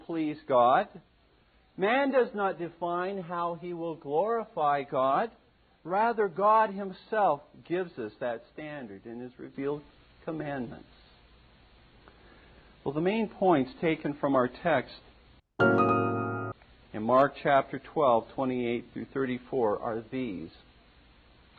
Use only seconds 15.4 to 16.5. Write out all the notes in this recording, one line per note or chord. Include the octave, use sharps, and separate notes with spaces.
A2 F#3 A#3 C#4 F6
D#6
D#6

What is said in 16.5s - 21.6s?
in Mark chapter 12, 28 through 34 are these.